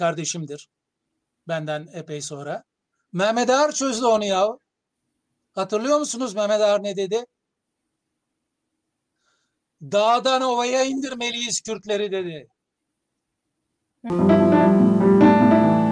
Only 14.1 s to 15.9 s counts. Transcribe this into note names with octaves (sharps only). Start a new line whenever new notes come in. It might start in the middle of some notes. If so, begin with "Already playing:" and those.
Already playing: F3
G2
E4
F3
D4
G3 E4
A2
G3
A2 D4
A2
E4
E3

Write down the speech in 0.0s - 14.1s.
kardeşimdir. Benden epey sonra. Mehmet Ağar çözdü onu ya. Hatırlıyor musunuz Mehmet Ağar ne dedi? Dağdan ovaya indirmeliyiz Kürtleri dedi. Hı